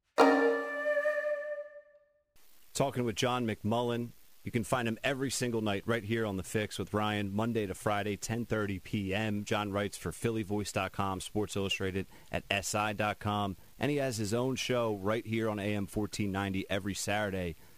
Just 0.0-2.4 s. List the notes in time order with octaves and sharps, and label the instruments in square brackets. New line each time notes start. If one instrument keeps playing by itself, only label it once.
[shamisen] C#4 A#4 D#5 [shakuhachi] D5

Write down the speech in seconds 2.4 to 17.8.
Talking with John McMullen. You can find him every single night right here on The Fix with Ryan, Monday to Friday, 10.30 p.m. John writes for PhillyVoice.com, Sports Illustrated at SI.com, and he has his own show right here on AM 1490 every Saturday